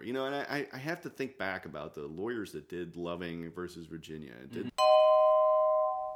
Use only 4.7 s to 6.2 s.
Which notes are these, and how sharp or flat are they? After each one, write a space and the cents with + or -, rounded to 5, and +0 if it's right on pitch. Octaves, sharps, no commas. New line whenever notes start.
D#5 +0 F#5 +35 C6 -20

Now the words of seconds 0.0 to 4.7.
You know, and I, I have to think back about the lawyers that did Loving versus Virginia and did mm-hmm.